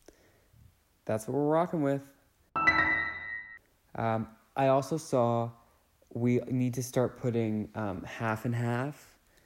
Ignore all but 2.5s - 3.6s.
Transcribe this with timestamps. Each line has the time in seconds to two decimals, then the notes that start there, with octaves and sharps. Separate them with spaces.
2.56 E6
2.67 B6
2.78 A#6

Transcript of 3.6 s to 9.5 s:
Um, I also saw we need to start putting um, half and half